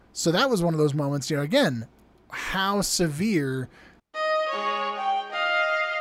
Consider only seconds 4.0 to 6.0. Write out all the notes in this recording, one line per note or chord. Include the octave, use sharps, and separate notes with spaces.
D#5
G#3 C#5
G5
D#5 F5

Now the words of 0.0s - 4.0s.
so that was one of those moments. You know, again, how severe